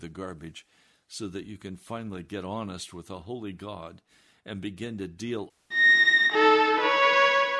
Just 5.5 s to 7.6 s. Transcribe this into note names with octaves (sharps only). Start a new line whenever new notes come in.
A#6
D#4 A4
B4 C#5